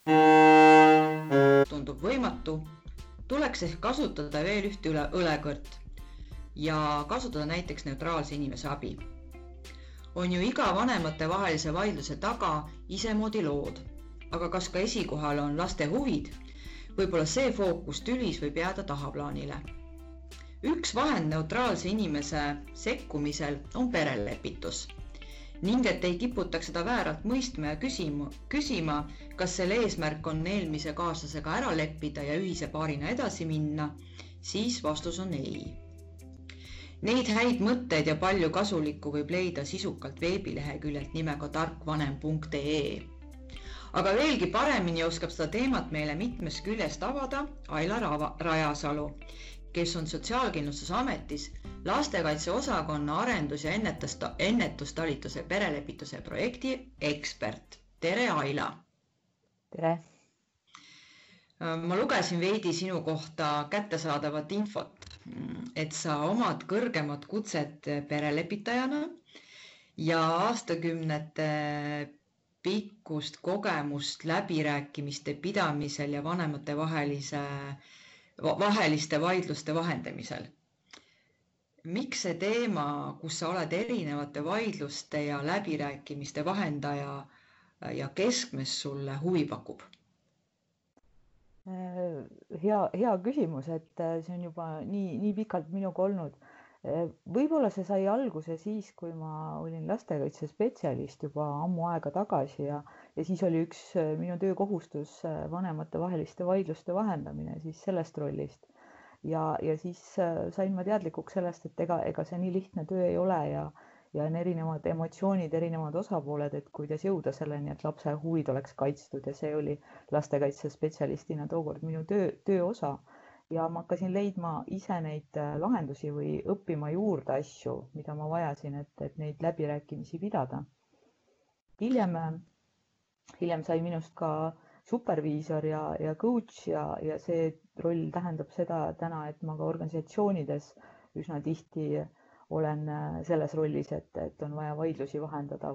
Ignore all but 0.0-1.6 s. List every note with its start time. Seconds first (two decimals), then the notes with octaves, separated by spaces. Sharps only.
0.07 D#3
1.31 C#3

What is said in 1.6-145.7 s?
tundub võimatu, tuleks ehk kasutada veel ühte üle õlekõrt ja kasutada näiteks neutraalse inimese abi on ju iga vanematevahelise vaidluse taga isemoodi lood. aga kas ka esikohal on laste huvid? võib-olla see fookus tülis võib jääda tahaplaanile. üks vahend neutraalse inimese sekkumisel on perelepitus ning et ei kiputaks seda vääralt mõistma ja küsima, küsima, kas selle eesmärk on eelmise kaaslasega ära leppida ja ühise paarina edasi minna, siis vastus on ei Neid häid mõtteid ja palju kasulikku võib leida sisukalt veebileheküljelt nimega tarkvanem.ee. aga veelgi paremini oskab seda teemat meile mitmest küljest avada Ailar Rajasalu, kes on Sotsiaalkindlustusametis lastekaitse osakonna arendus- ja ennetust, ennetustalituse perelepituse projekti ekspert. tere, Aila! tere! ma lugesin veidi sinu kohta kättesaadavat infot et sa omad kõrgemat kutset perelepitajana ja aastakümnete pikkust kogemust läbirääkimiste pidamisel ja vanematevahelise, vaheliste vaidluste vahendamisel. miks see teema, kus sa oled erinevate vaidluste ja läbirääkimiste vahendaja ja keskmes sulle huvi pakub? Äh, hea, hea küsimus, et äh, see on juba nii, nii pikalt minuga olnud. Äh, võib-olla see sai alguse siis, kui ma olin lastekaitsespetsialist juba ammu aega tagasi ja, ja siis oli üks minu töökohustus vanematevaheliste vaidluste vahendamine siis sellest rollist. ja, ja siis sain ma teadlikuks sellest, et ega, ega see nii lihtne töö ei ole ja ja on erinevad emotsioonid, erinevad osapooled, et kuidas jõuda selleni, et lapse huvid oleks kaitstud ja see oli lastekaitsespetsialistina tookord minu töö, töö osa. ja ma hakkasin leidma ise neid äh, lahendusi või õppima juurde asju, mida ma vajasin, et, et neid läbirääkimisi pidada. hiljem, hiljem sai minust ka superviisor ja, ja coach ja, ja see roll tähendab seda täna, et ma ka organisatsioonides üsna tihti olen äh, selles rollis, et, et on vaja vaidlusi vahendada